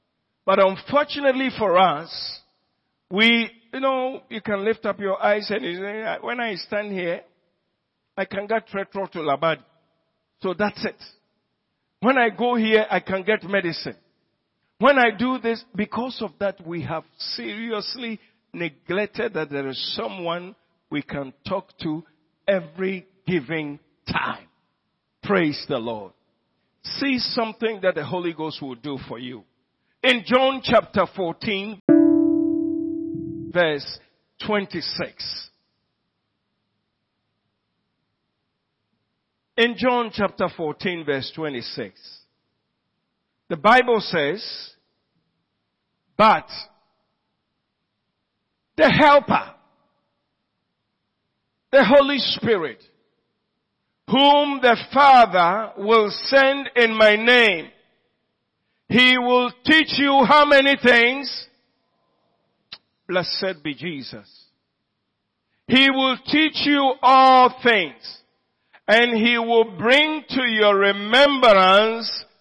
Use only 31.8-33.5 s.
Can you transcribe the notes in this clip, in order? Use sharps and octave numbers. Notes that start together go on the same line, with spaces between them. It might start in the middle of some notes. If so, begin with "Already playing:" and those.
D4 E4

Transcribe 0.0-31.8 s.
But unfortunately for us, we, you know, you can lift up your eyes and say, when I stand here, I can get retro to Labad. So that's it. When I go here, I can get medicine. When I do this, because of that, we have seriously neglected that there is someone we can talk to every given time. Praise the Lord. See something that the Holy Ghost will do for you. In John chapter 14